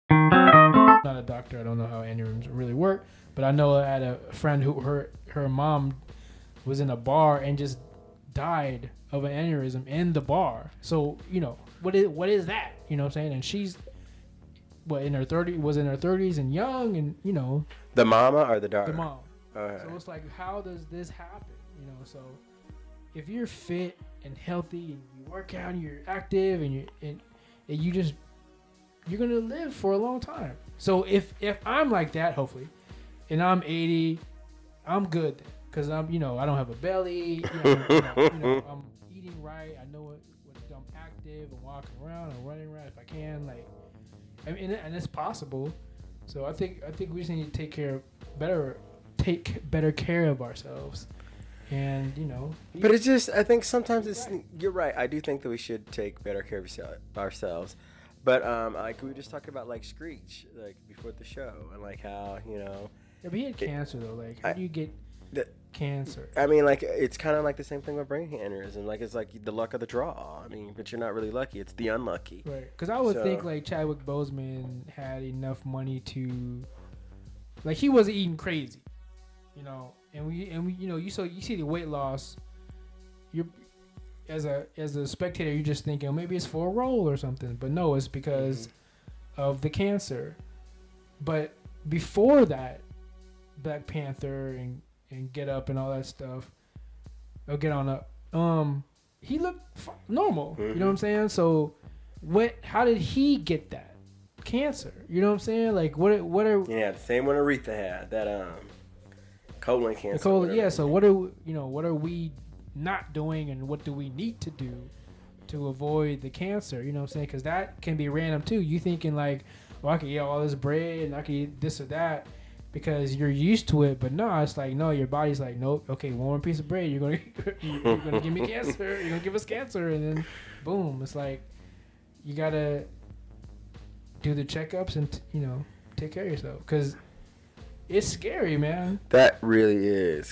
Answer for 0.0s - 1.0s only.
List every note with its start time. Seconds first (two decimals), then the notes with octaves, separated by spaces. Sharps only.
0.11 D#3
0.32 F#3 C4
0.47 E5
0.53 D#3 D#5
0.74 A3 C4
0.88 A4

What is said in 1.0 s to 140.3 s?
not a doctor. I don't know how aneurysms really work. But I know I had a friend who her her mom was in a bar and just died of an aneurysm in the bar. So you know what is what is that? You know what I'm saying? And she's what in her 30 was in her 30s and young and you know The mama or the daughter? the mom. So it's like, how does this happen? You know, so if you're fit and healthy and you work out and you're active and you and, and you just you're gonna live for a long time. So if if I'm like that, hopefully, and I'm 80, I'm good because I'm you know I don't have a belly. You know, you know, you know, I'm eating right. I know what, what I'm active and walking around and running around if I can. Like, I mean, and, and it's possible. So I think I think we just need to take care better take better care of ourselves and you know But it's just, I think sometimes it's, you're right. I do think that we should take better care of ourselves. But um, like we were just talking about like Screech, like before the show, and like how you know yeah, but he had cancer though like how I- do you get that cancer. I mean, like it's kind of like the same thing with brain aneurysm. Like it's like the luck of the draw. I mean, but you're not really lucky. It's the unlucky. Right. Because I would So- think like Chadwick Boseman had enough money to, like, he wasn't eating crazy, you know. And we and we, you know, you so you see the weight loss. You're as a as a spectator, you're just thinking maybe it's for a role or something, but no, it's because of the cancer. But before that, Black Panther and and Get Up and all that stuff, oh Get On Up, um, he looked f- normal. You know what I'm saying? So, what? How did he get that cancer? You know what I'm saying? Like, what? What are Yeah, the same one Aretha had. That um, colon cancer. Nicole? whatever. Yeah. So, what are we- you know? What are we not doing, and what do we need to do to avoid the cancer? You know what I'm saying? Because that can be random too. You thinking like, well, I can eat all this bread and I can eat this or that. Because you're used to it, but no, it's like no. Your body's like, nope. Okay, one more piece of bread, you're gonna you're gonna give me cancer. You're gonna give us cancer, and then boom, it's like you gotta do the checkups and you know take care of yourself because it's scary, man. That really is,